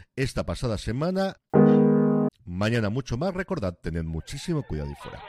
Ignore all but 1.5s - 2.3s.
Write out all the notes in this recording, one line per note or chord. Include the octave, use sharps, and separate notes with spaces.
D#3 G#3 B3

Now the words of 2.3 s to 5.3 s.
Mañana mucho más, recordad, tened muchísimo cuidado y fuera.